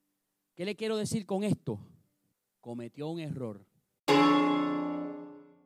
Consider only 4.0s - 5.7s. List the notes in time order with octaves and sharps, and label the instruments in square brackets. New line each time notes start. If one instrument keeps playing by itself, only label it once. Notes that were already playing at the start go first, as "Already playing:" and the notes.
[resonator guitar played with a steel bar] F2 D3 G#4 C#5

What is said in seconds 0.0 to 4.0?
¿Qué le quiero decir con esto? Cometió un error